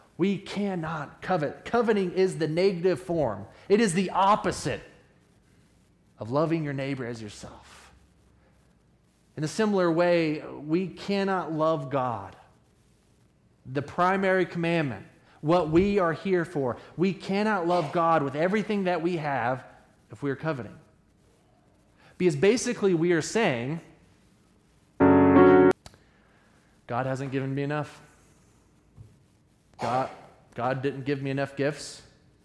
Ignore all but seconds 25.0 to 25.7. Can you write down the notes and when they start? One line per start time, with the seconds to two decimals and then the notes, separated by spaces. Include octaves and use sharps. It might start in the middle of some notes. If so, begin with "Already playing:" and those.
Already playing: F#2 C#3 F#3 A3 D4
25.34 D3 F#3 C#4 F#4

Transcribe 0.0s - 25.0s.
we cannot covet. Coveting is the negative form, it is the opposite of loving your neighbor as yourself. In a similar way, we cannot love God the primary commandment, what we are here for. We cannot love God with everything that we have if we are coveting. Because basically, we are saying,